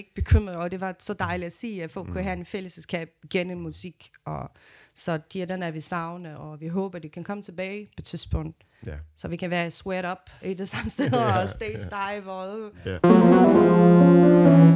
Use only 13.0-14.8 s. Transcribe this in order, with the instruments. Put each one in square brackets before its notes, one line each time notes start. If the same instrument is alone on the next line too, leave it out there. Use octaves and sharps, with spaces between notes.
[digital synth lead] F3
[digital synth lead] F#3 [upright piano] A3
[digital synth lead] F3 [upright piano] A#3
[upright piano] C4
[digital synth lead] F#3 [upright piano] B3
[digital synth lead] E3 [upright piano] G3
[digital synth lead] F3 [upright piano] G#3
[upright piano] C#4
D4
[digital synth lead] E3 [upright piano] C#4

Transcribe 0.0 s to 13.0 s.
ikke bekymrede, og det var så dejligt at sige, at folk mm. kunne have en fællesskab gennem musik. Og, så de, den er vi savne, og vi håber, de kan komme tilbage på et tidspunkt. ja. Så vi kan være sweat up i det samme sted, Ja, og stage dive, og, Ja.